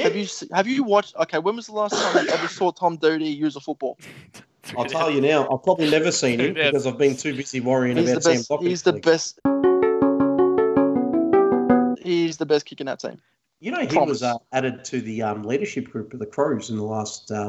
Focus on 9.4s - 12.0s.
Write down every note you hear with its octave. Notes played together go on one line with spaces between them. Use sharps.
C#4
F#4
A4
C#4
C#4
F#4
A4
C#4
B3
E4
G4
B3
B3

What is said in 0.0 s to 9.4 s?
Have you have you watched? Okay, when was the last time you ever saw Tom Doedee use a football? I'll tell you now. I've probably never seen him because I've been too busy worrying He's the about Sam best. He's the best.